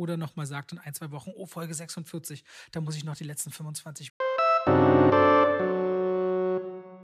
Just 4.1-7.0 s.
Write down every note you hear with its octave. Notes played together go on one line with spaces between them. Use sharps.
C5
E5 E6
G2 C#3 C4 D4 D#4 F#4
D4 A4 C5 D5
F#3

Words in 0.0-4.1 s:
oder nochmal sagt in ein, zwei Wochen, oh, Folge 46, da muss ich noch die letzten 25